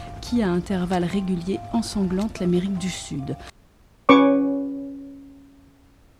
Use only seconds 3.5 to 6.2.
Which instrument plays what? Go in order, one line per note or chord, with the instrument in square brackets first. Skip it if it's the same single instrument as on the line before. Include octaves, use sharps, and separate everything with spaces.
[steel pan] C#4 B4 C#5 C#6 D6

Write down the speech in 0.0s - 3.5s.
qui, à intervalles réguliers, ensanglantent l'Amérique du Sud.